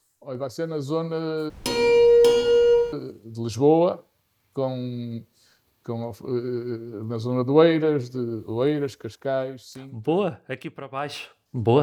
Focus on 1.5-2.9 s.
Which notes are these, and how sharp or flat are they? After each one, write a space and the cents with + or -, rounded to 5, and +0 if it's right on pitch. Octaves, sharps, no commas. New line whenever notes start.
A#4 +25
A#4 +35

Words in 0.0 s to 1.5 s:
Vai ser na zona